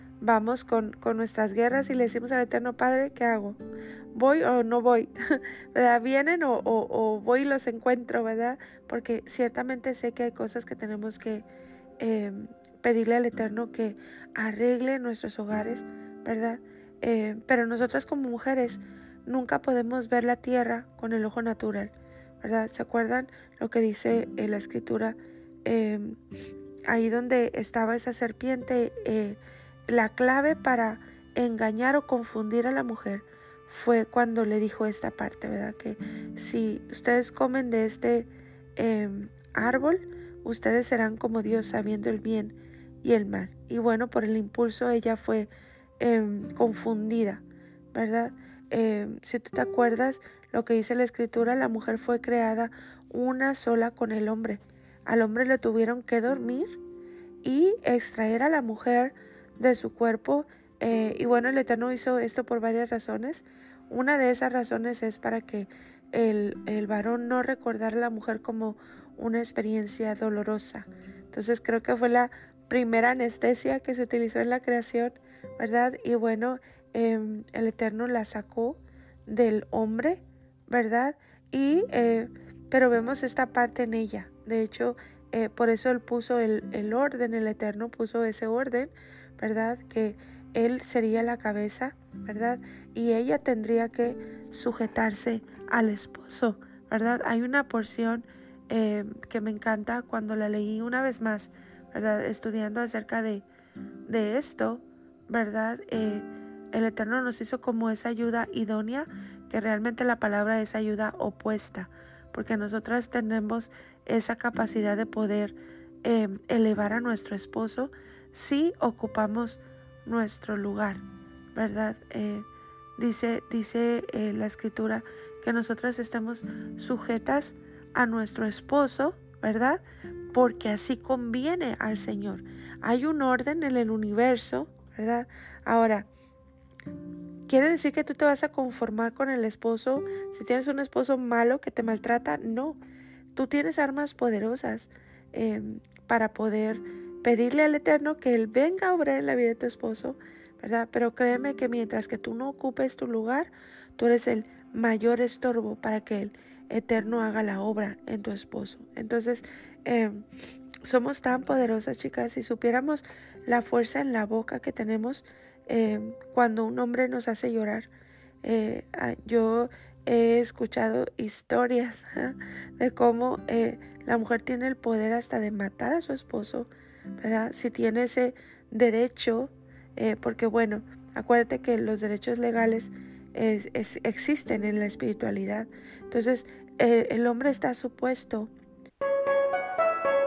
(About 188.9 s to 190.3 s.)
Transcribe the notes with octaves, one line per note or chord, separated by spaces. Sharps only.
C#5
C#5
F#5
E5
C#5